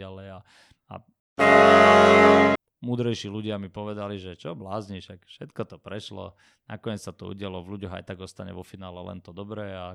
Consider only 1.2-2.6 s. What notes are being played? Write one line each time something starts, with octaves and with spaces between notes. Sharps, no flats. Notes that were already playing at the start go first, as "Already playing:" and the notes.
F#2 C#3 G#3 A3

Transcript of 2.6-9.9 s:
múdrejší ľudia mi povedali, že čo blázni, však všetko to prešlo, nakoniec sa to udialo, v ľuďoch aj tak ostane vo finále len to dobré a